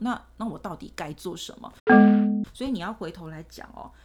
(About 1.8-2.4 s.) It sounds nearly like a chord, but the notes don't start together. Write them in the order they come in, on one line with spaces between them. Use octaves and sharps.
A4 B3 G#3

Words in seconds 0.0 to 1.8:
那那我到底该做什么？